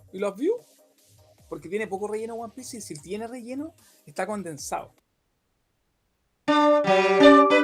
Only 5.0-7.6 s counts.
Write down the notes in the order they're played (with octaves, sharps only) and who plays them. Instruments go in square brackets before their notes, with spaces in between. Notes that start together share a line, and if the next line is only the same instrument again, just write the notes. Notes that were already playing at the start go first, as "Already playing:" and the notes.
[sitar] D4
F#3 G3
C#4 D5
D4 B4